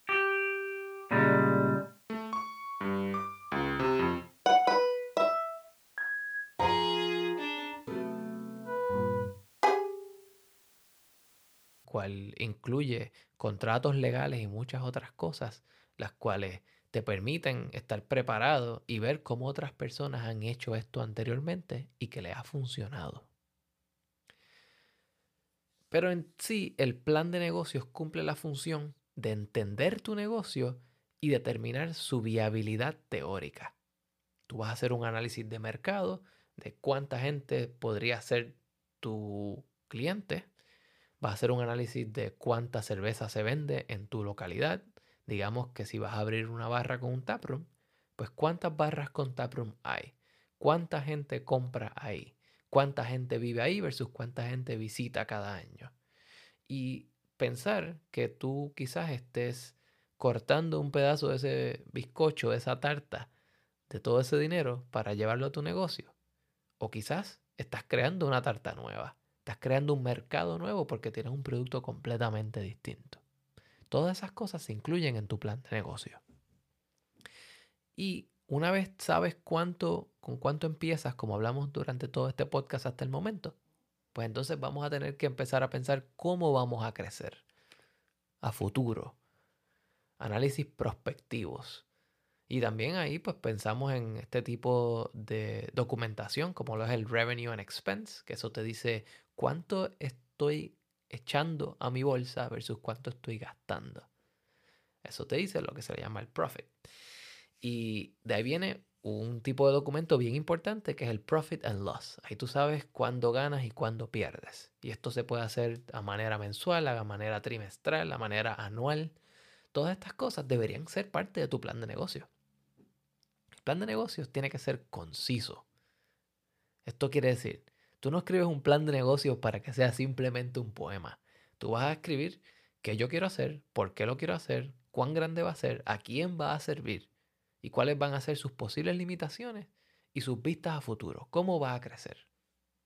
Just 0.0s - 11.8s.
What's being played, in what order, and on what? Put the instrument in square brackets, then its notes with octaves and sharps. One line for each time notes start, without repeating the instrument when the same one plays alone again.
[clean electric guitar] G4
A#2 C#3 G3 G#3
[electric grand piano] A3
C#6
G2
D6
C#2
C3
F2
[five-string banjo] F#5
B4
E5
[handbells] G#6
[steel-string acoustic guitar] F3 [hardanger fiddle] G#4 [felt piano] A#5
[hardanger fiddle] D4
[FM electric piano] C3 F#3 [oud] A3 B3
[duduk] B4
[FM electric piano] G2 A#2
[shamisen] G4 G#4 G#5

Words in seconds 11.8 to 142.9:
cual incluye contratos legales y muchas otras cosas, las cuales te permiten estar preparado y ver cómo otras personas han hecho esto anteriormente y que le ha funcionado. Pero en sí, el plan de negocios cumple la función de entender tu negocio y determinar su viabilidad teórica. Tú vas a hacer un análisis de mercado de cuánta gente podría ser tu cliente. Vas a hacer un análisis de cuánta cerveza se vende en tu localidad. Digamos que si vas a abrir una barra con un taproom, pues cuántas barras con taproom hay. ¿Cuánta gente compra ahí? ¿Cuánta gente vive ahí versus cuánta gente visita cada año? Y pensar que tú quizás estés cortando un pedazo de ese bizcocho, de esa tarta, de todo ese dinero para llevarlo a tu negocio o quizás estás creando una tarta nueva. Estás creando un mercado nuevo porque tienes un producto completamente distinto. Todas esas cosas se incluyen en tu plan de negocio. Y una vez sabes cuánto, con cuánto empiezas, como hablamos durante todo este podcast hasta el momento, pues entonces vamos a tener que empezar a pensar cómo vamos a crecer a futuro. Análisis prospectivos. Y también ahí pues pensamos en este tipo de documentación como lo es el Revenue and Expense, que eso te dice cuánto estoy echando a mi bolsa versus cuánto estoy gastando. Eso te dice lo que se le llama el profit. Y de ahí viene un tipo de documento bien importante que es el profit and loss. Ahí tú sabes cuándo ganas y cuándo pierdes. Y esto se puede hacer a manera mensual, a manera trimestral, a manera anual. Todas estas cosas deberían ser parte de tu plan de negocio plan de negocios tiene que ser conciso. Esto quiere decir, tú no escribes un plan de negocios para que sea simplemente un poema. Tú vas a escribir qué yo quiero hacer, por qué lo quiero hacer, cuán grande va a ser, a quién va a servir y cuáles van a ser sus posibles limitaciones y sus vistas a futuro, cómo va a crecer.